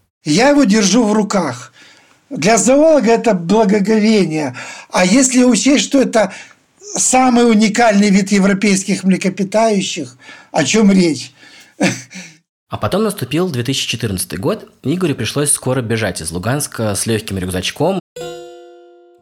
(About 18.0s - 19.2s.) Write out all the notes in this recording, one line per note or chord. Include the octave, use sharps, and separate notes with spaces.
F4 B4